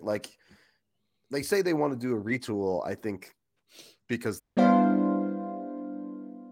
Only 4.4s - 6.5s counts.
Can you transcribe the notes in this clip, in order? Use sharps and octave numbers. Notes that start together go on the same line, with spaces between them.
G3 B3 D4 E4 C5 F5